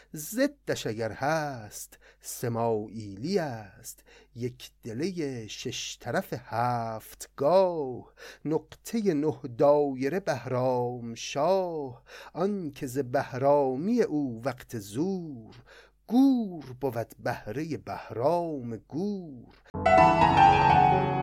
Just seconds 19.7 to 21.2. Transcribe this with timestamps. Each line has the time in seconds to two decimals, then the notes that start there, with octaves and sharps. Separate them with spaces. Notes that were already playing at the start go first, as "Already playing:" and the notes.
19.74 G1
19.86 E5 F#5
19.98 E3 A5 B5
20.21 F#1 G#5 A#5
20.37 G5 A5
20.45 C#3
20.52 G#5
20.61 A5
20.68 E2 F#5 G#5
20.92 F#3